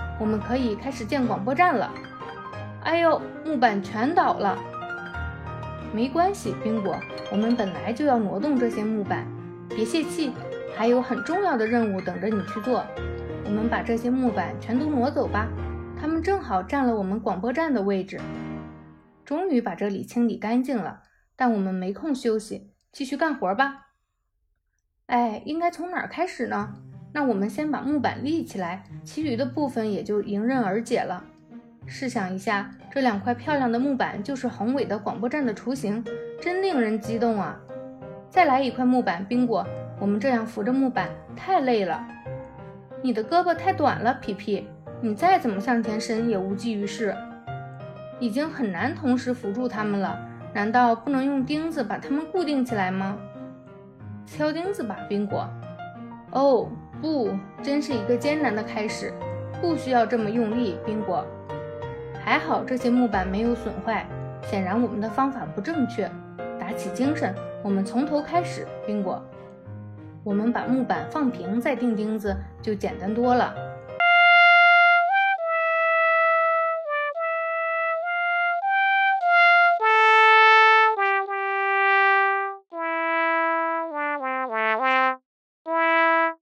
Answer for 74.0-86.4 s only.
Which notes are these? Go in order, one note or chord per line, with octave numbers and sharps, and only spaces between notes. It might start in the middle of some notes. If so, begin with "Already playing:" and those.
Already playing: F5
G5
E5
D5
E5
F5
G5
F5
A4
G4
G4
E4
D4
C4
A3
C4
E4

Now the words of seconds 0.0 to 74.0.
我们可以开始建广播站了。哎呦，木板全倒了。没关系，宾果，我们本来就要挪动这些木板，别泄气，还有很重要的任务等着你去做。我们把这些木板全都挪走吧，它们正好占了我们广播站的位置。终于把这里清理干净了，但我们没空休息，继续干活吧。哎，应该从哪儿开始呢？那我们先把木板立起来，其余的部分也就迎刃而解了。试想一下，这两块漂亮的木板就是宏伟的广播站的雏形，真令人激动啊！再来一块木板，宾果，我们这样扶着木板太累了。你的胳膊太短了，皮皮，你再怎么向前伸也无济于事。已经很难同时扶住它们了，难道不能用钉子把它们固定起来吗？敲钉子吧，宾果。哦。不，真是一个艰难的开始。不需要这么用力，宾果。还好这些木板没有损坏。显然我们的方法不正确。打起精神，我们从头开始，宾果。我们把木板放平再钉钉子就简单多了。